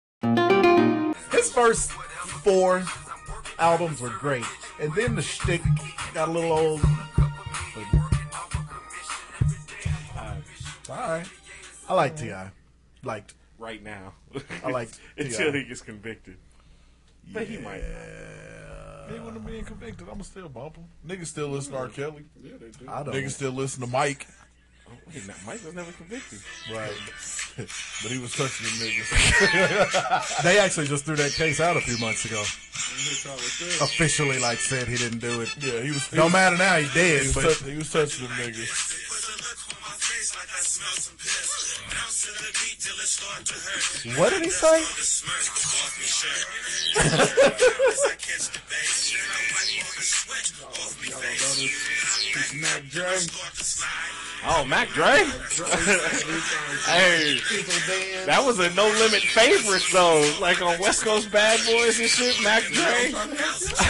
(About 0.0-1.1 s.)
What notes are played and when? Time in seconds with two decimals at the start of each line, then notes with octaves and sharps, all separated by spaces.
0.23 A#2
0.37 F4
0.50 G3 G4
0.63 F4
0.77 A#2 D#4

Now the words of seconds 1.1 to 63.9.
his first four albums were great, and then the shtick got a little old. All right, uh, I like Ti. Liked. Right now. I like Until he gets convicted. But he might. He wouldn't being convicted. I'ma still bump him. Niggas still listen to R. Kelly. Yeah, they do. I don't. Niggas still listen to Mike. Oh, wait, now, Mike was never convicted. Right. but he was touching them niggas. They actually just threw that case out a few months ago. Officially, like said he didn't do it. yeah, he was. He No was, matter now, he He dead. was, But touch, he was touching them niggas. what did he say? Mac Dre. Mac Dre? hey, that was a no limit favorite though. Like on West Coast Bad Boys and shit, Mac Dre.